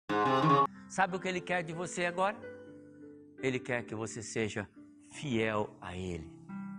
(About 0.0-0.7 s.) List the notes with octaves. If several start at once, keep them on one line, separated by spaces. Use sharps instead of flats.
G#2
C3
D#3
C#3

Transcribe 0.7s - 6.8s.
Sabe o que ele quer de você agora? Ele quer que você seja fiel a Ele,